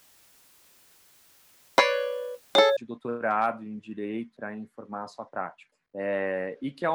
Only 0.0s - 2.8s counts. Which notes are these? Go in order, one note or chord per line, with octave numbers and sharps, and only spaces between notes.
B4 C#5 D5 C7
G#4 A4 C#5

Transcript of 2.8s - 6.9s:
de doutorado em direito para informar a sua prática. É, e que, ao